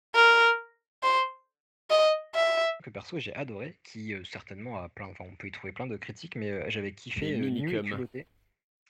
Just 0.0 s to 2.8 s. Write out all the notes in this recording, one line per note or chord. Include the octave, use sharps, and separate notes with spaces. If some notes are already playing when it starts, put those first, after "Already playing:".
A#4
C5
D#5
E5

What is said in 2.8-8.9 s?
que perso j'ai adorée, qui euh, certainement a plein, enfin on peut y trouver plein de critiques, mais j'avais kiffé Les Nuit et.